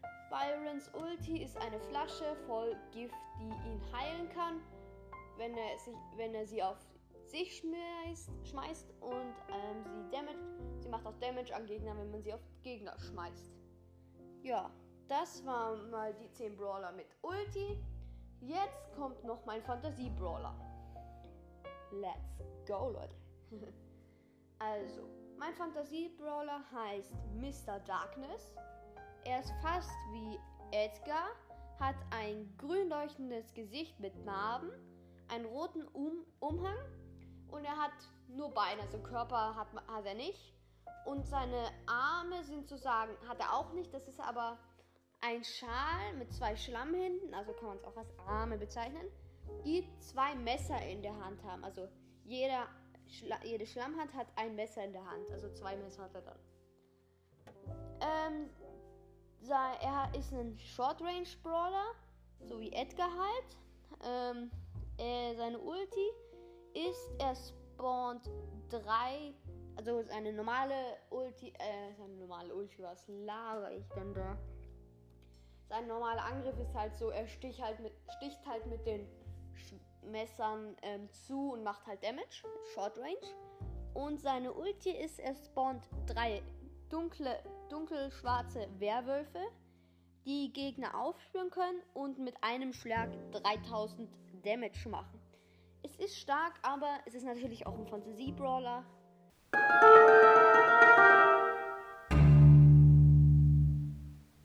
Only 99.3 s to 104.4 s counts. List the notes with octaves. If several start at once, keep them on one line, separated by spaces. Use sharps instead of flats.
G#5
F5
A4
D#5
G5
E5
A#4
A#4
F5
A#4
G4
E5
D2 D4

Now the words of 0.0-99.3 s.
Byrons Ulti ist eine Flasche voll Gift, die ihn heilen kann wenn er, sich, wenn er sie auf sich schmeißt, schmeißt und ähm, sie damage. Sie macht auch Damage an Gegner, wenn man sie auf Gegner schmeißt. Ja, das waren mal die 10 Brawler mit Ulti. Jetzt kommt noch mein Fantasie-Brawler. Let's go, Leute. also, mein Fantasie-Brawler heißt Mr. Darkness. Er ist fast wie Edgar, hat ein grün leuchtendes Gesicht mit Narben einen roten um Umhang und er hat nur Beine, also Körper hat, hat er nicht. Und seine Arme sind zu sagen, hat er auch nicht. Das ist aber ein Schal mit zwei Schlammhänden, also kann man es auch als Arme bezeichnen, die zwei Messer in der Hand haben. Also jeder, Schla jede Schlammhand hat ein Messer in der Hand, also zwei Messer hat er dann. Ähm, er ist ein Short Range Brawler, so wie Edgar halt. Ähm, äh, seine Ulti ist, er spawnt drei, also seine normale Ulti, äh, seine normale Ulti, was laber ich denn da? Sein normaler Angriff ist halt so, er sticht halt mit, sticht halt mit den Sch Messern ähm, zu und macht halt Damage, Short Range. Und seine Ulti ist, er spawnt drei dunkle, dunkelschwarze Werwölfe, die Gegner aufspüren können und mit einem Schlag 3000 Damage machen. es ist stark, aber es ist natürlich auch ein Fantasie-Brawler.